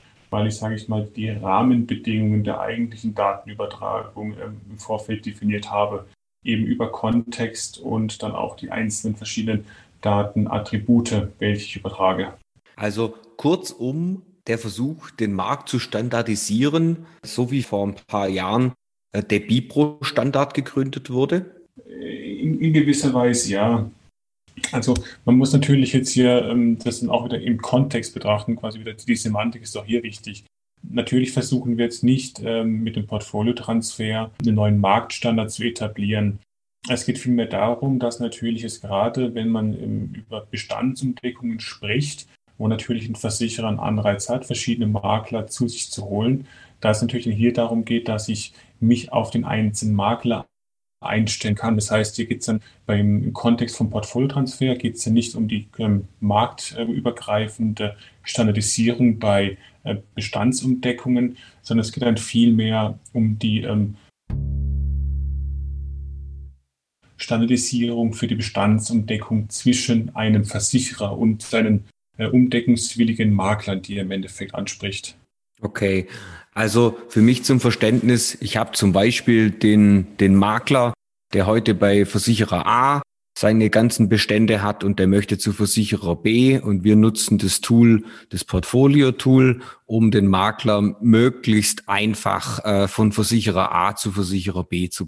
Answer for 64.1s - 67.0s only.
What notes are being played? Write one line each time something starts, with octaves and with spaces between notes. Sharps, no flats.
C#2 G#2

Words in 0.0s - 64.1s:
weil ich, sage ich mal, die Rahmenbedingungen der eigentlichen Datenübertragung ähm, im Vorfeld definiert habe, eben über Kontext und dann auch die einzelnen verschiedenen Datenattribute, welche ich übertrage. Also kurzum der Versuch, den Markt zu standardisieren, so wie vor ein paar Jahren äh, der Bipro-Standard gegründet wurde? In, in, gewisser Weise ja. Also man muss natürlich jetzt hier ähm, das dann auch wieder im Kontext betrachten, quasi wieder die Semantik ist doch hier wichtig. Natürlich versuchen wir jetzt nicht ähm, mit dem Portfoliotransfer einen neuen Marktstandard zu etablieren. Es geht vielmehr darum, dass natürlich es gerade, wenn man ähm, über Bestandsumdeckungen spricht, wo natürlich ein Versicherer einen Anreiz hat, verschiedene Makler zu sich zu holen. Da es natürlich hier darum geht, dass ich mich auf den einzelnen Makler einstellen kann. Das heißt, hier geht es dann beim Kontext vom Portfoliotransfer geht es ja nicht um die ähm, marktübergreifende Standardisierung bei äh, Bestandsumdeckungen, sondern es geht dann vielmehr um die ähm,